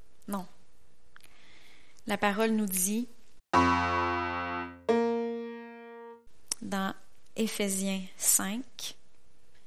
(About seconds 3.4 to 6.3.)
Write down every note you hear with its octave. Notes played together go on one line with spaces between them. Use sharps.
F2 B5 C#6
A#3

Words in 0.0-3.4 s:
Non. La parole nous dit